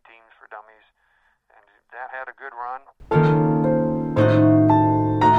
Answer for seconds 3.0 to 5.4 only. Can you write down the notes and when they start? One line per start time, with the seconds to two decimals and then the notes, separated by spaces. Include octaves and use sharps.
3.11 D#3 A#3 C#4 F4 A4
3.64 C5
4.16 A2 A3 D#4 F#4 C5
4.69 A5
5.21 A3 D#4 F#4 A#5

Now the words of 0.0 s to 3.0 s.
teams for dummies. And that had a good run.